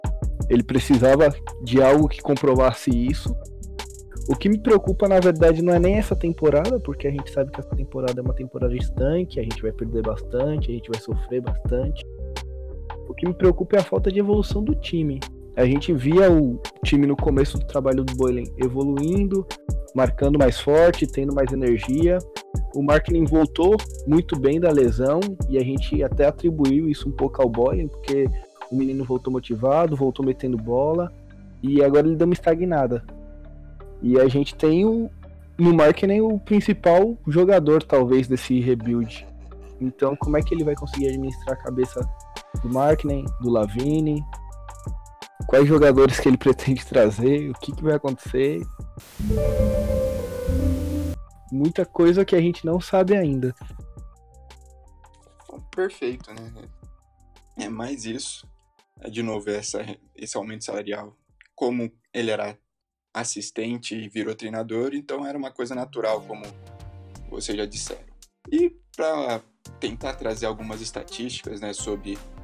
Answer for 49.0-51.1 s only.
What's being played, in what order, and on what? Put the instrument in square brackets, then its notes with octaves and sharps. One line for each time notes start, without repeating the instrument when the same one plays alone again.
[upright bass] G#2
[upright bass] A2 [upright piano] A4
[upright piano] D5
C5
[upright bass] G#2 [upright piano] C5
[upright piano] D5
[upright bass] F2 [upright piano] C5
[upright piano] B4
[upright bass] E2 [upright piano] C4
[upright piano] D4
C4
C4
D4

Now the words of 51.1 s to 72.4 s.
Muita coisa que a gente não sabe ainda. Perfeito, né? É mais isso. É, de novo, essa, esse aumento salarial. Como ele era assistente e virou treinador, então era uma coisa natural, como vocês já disseram. E para tentar trazer algumas estatísticas né, sobre